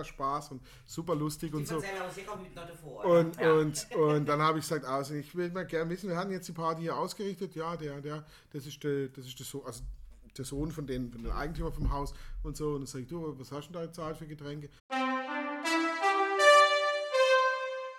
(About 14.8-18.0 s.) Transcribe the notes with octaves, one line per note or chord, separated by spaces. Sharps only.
C4
D4
E4
G4
D5
C5